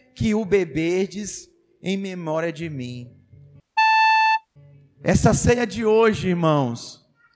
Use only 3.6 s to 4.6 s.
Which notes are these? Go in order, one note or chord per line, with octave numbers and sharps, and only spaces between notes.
A5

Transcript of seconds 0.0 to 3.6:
que o beberdes em memória de mim.